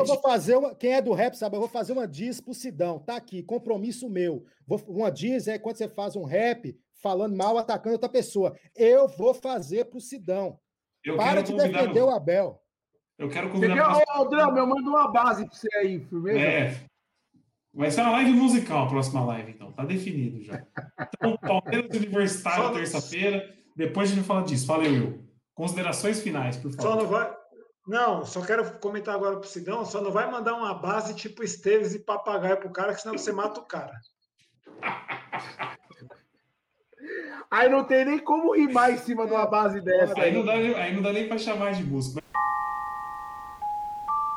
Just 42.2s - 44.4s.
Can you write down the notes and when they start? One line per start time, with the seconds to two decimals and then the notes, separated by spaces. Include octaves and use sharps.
42.34 G#5 A5 C6 D6 A#6
43.62 G#5
44.08 A5 D6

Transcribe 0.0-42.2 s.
vou fazer uma. Quem é do rap sabe, eu vou fazer uma diz pro Sidão. Tá aqui, compromisso meu. Vou, uma diz é quando você faz um rap falando mal, atacando outra pessoa. Eu vou fazer pro Sidão. Eu Para de defender o Abel. Eu quero convidar. Ô, oh, Drama, eu mando uma base para você aí, firmeza? É. Vai ser uma live musical a próxima live, então. Tá definido já. Então, Palmeiras Universitário, terça-feira. Depois a gente vai falar disso. Fala, Will. Considerações finais, por favor. Só não vai. Não, só quero comentar agora pro Sidão, só não vai mandar uma base tipo Esteves e papagaio pro cara, que senão você mata o cara. Aí não tem nem como rimar em cima de uma base dessa. Aí, não dá, aí não dá nem para chamar de música.